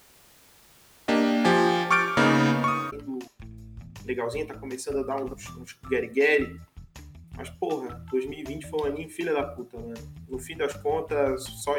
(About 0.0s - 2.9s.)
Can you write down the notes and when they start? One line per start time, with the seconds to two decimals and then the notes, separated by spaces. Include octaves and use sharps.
1.08 A#3 D4 G4 D#5
1.45 F3 G4 G#5
1.91 C#6 D6 F6 G6 A6 D7
2.17 C#3 A#3 B3 D#4
2.64 C#6 D#6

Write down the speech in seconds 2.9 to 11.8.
indo legalzinho, tá começando a dar uns, uns guerigueri. Mas, porra, 2020 foi um aninho filha da puta, mano. No fim das contas, só